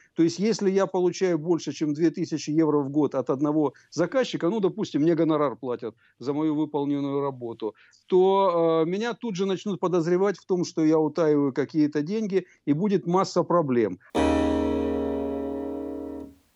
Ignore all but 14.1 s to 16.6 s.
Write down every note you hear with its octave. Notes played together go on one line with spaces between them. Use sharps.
D#2 C#3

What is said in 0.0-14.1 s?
То есть, если я получаю больше, чем 2000 евро в год от одного заказчика, ну, допустим, мне гонорар платят за мою выполненную работу, то э, меня тут же начнут подозревать в том, что я утаиваю какие-то деньги, и будет масса проблем.